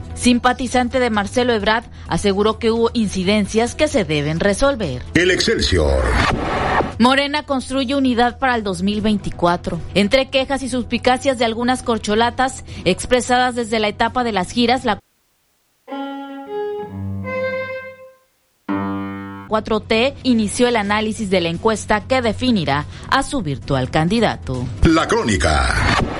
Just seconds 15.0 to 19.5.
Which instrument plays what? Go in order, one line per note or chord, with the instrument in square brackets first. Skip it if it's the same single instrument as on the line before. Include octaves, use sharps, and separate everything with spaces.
[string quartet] C#4
G#4
G2
C5
[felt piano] G2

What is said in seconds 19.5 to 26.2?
4T inició el análisis de la encuesta que definirá a su virtual candidato. La crónica.